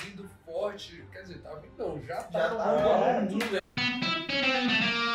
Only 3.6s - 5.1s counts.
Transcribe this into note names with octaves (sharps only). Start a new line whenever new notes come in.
B3
E4
C#4
C4
B3
A3
A#3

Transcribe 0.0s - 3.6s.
vindo forte. Quer dizer, tá vindo não, já tá Já no tá mundo há né? muito Mídia,